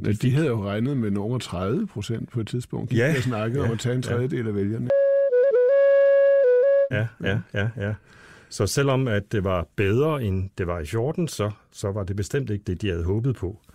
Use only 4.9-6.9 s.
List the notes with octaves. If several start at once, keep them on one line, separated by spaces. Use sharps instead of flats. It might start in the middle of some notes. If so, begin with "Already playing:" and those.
Already playing: C#5
B4
C#5
A4
B4
C#5
B4
C#5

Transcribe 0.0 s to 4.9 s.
De, Men de havde jo regnet med over 30 procent på et tidspunkt. De ja, snakkede ja, om at tage en tredjedel ja, af vælgerne.